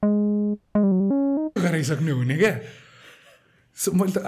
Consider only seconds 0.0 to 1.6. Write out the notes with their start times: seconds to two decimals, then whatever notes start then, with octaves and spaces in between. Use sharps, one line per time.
0.03 G#3
0.75 G#3
0.83 G3
0.92 F#3
1.00 G3
1.10 C#4
1.37 D#4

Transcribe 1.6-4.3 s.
गराइसक्ने हुने क्या। सो मैले त